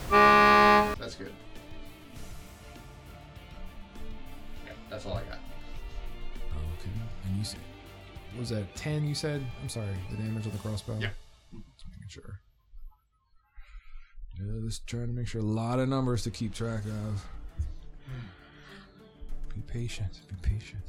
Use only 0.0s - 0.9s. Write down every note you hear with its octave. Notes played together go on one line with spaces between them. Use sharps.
G#3 D6